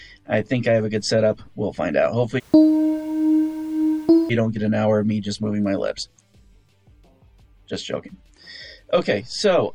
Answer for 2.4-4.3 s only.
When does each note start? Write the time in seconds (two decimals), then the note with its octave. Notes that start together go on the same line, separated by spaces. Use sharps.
2.54 D#4
4.09 E4